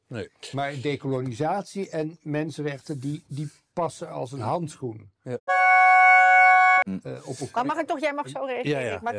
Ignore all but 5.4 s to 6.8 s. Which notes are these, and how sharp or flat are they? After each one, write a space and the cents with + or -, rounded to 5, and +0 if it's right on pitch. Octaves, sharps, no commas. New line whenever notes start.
C#5 +0 F#5 +0